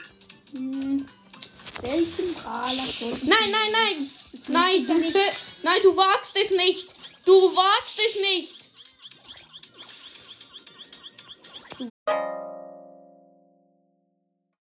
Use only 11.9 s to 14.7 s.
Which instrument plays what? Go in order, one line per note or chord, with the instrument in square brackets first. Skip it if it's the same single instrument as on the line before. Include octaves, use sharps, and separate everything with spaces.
[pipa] F3 G3 C#4 D#5